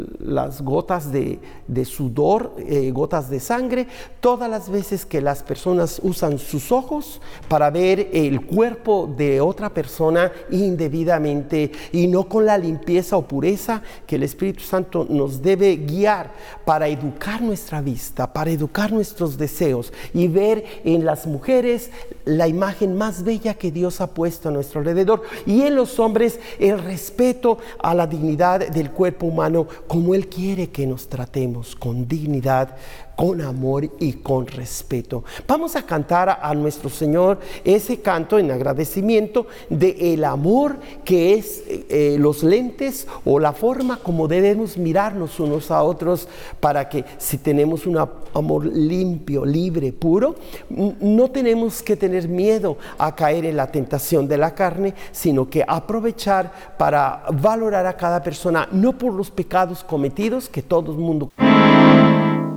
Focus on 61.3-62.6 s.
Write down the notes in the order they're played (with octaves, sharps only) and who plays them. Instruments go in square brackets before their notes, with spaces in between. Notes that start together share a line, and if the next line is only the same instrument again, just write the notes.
[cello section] D#3 G#3 A3 C4 D4 E4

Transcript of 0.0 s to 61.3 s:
las gotas de, de sudor, eh, gotas de sangre, todas las veces que las personas usan sus ojos para ver el cuerpo de otra persona indebidamente y no con la limpieza o pureza que el Espíritu Santo nos debe guiar para educar nuestra vista, para educar nuestros deseos y ver en las mujeres la imagen más bella que Dios ha puesto a nuestro alrededor y en los hombres el respeto a la dignidad del cuerpo humano como Él quiere que nos tratemos con dignidad, con amor y con respeto. Vamos a cantar a nuestro Señor ese canto en agradecimiento de el amor que es eh, los lentes o la forma como debemos mirarnos unos a otros para que si tenemos un amor limpio, libre, puro, no tenemos que tener miedo a caer en la tentación de la carne, sino que aprovechar para valorar a cada persona, no por los pecados cometidos, que todo el mundo